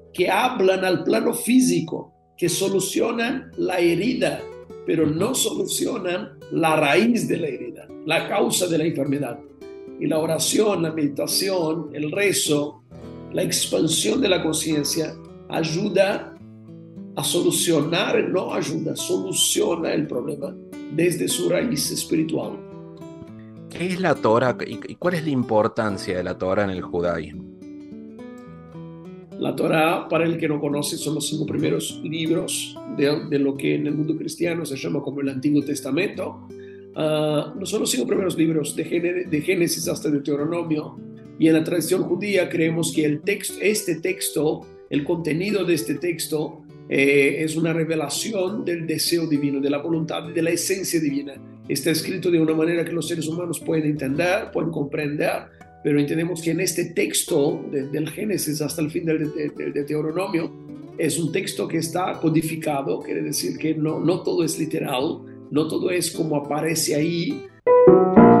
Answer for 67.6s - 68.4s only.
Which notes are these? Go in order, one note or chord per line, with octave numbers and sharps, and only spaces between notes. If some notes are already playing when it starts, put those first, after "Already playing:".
B4
F#3
A#1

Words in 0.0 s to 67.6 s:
que hablan al plano físico que solucionan la herida, pero no solucionan la raíz de la herida, la causa de la enfermedad. Y la oración, la meditación, el rezo, la expansión de la conciencia ayuda a solucionar, no ayuda, soluciona el problema desde su raíz espiritual. ¿Qué es la Torah y cuál es la importancia de la Torah en el judaísmo? La Torah, para el que no conoce, son los cinco primeros libros de, lo que en el mundo cristiano se llama como el Antiguo Testamento. Ah, no son los cinco primeros libros de, de Génesis hasta Deuteronomio. Y en la tradición judía creemos que el texto, este texto, el contenido de este texto, eh, es una revelación del deseo divino, de la voluntad, de la esencia divina. Está escrito de una manera que los seres humanos pueden entender, pueden comprender, pero entendemos que en este texto del Génesis hasta el fin del, Deuteronomio es un texto que está codificado, quiere decir que no, no todo es literal, no todo es como aparece ahí,